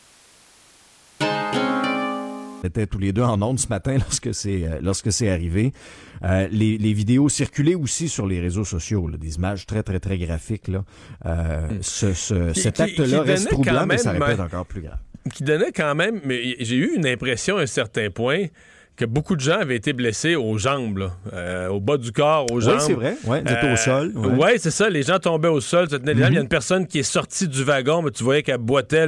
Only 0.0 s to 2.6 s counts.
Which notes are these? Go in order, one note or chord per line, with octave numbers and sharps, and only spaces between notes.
G#3 D#4 C5 A5
G#3 C4 C#4
D5